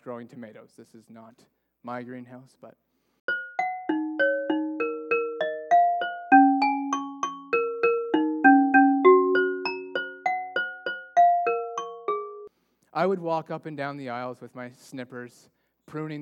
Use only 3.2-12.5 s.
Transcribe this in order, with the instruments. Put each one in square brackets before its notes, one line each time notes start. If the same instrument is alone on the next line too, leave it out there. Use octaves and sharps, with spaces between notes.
[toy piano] C5
F#5
D#4
C#5
D#4
A#4
A#4
D#5
F5
C5
C#4
G#5
C#6
C#6
A#4
A#4
D#4
C#4
C#4
F#4
C5
A#5
C5
F#5
C5
C5
F5
A#4
C#6
G#4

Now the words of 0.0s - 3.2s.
growing tomatoes. This is not my greenhouse, but